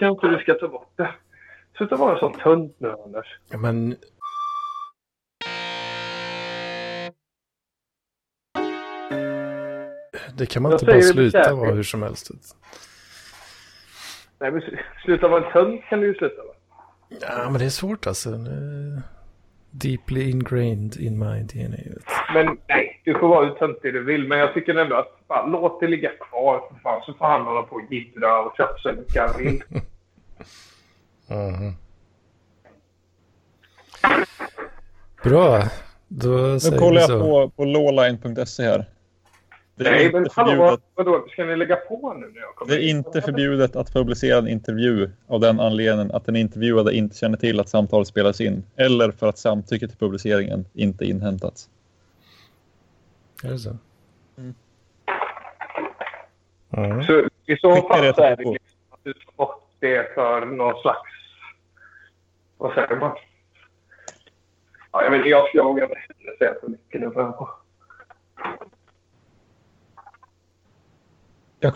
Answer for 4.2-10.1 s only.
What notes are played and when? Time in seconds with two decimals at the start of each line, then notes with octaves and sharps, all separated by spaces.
4.21 C#6 D6
5.42 F3 A#4
8.55 D#4 F#4 G#4
9.11 C#3 D5 A6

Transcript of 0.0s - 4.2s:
jag inte du ska ta bort det. Sluta vara så tönt nu, Anders. Ja, Men